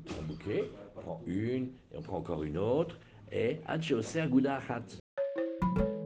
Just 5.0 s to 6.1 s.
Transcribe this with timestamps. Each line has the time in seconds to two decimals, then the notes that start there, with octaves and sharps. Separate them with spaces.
5.18 C#5
5.36 E4 C5
5.62 F3 B5
5.76 E3 G#3 A4 C#5